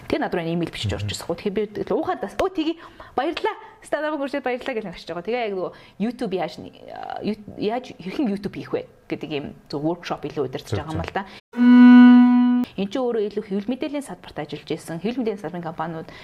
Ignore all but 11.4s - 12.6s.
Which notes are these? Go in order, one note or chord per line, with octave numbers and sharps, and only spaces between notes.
B3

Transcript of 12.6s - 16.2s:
Энд чинь өөрөө илүү хэвлэл мэдээллийн салбарт ажиллаж исэн. Хэвлэл мэдээллийн салбарын компаниуд